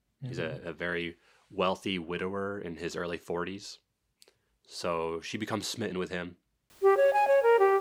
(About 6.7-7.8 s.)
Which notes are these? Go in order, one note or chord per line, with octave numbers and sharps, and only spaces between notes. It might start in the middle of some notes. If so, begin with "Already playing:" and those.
G4
C#5
G#5
C#5
A#4
G4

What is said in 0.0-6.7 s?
He's a, a very wealthy widower in his early 40s. So she becomes smitten with him.